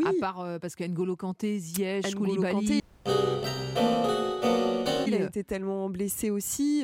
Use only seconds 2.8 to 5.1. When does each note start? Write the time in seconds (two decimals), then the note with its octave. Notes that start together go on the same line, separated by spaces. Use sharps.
3.06 C2 G2 D#4 F#4 G#4
3.43 C2 E5 G5 A#5
3.76 E3 F3 A3 A#3 C4 D4
4.04 F#4 G#4
4.42 F3 F#3 A#3 B3 D4
4.86 D#3 C4 C#4 F#4 C#5 D5